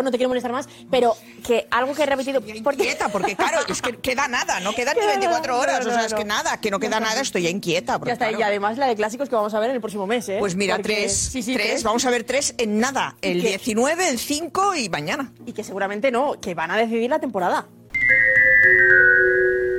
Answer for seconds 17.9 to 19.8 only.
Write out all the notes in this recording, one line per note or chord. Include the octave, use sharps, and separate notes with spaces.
C7
B6
C5 G#6 A#6
C5
A6 B6
C5
F#4 G#6 A#6
F#4 G6
F#6 G#6
B4
F#4
F#4
F#4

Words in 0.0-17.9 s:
no te quiero molestar más, pero que algo que he repetido... Porque, inquieta, porque claro, es que queda nada, no quedan ni Queda 24 nada, horas, no, o sea, es que nada, que no queda nada, estoy ya inquieta. porque, ya está, claro, y además la de clásicos que vamos a ver en el próximo mes, ¿eh? Pues mira, Porque- tres, sí, sí, tres, vamos a ver tres en nada, el que- 19, el 5 y mañana. Y que seguramente no, que van a decidir la temporada.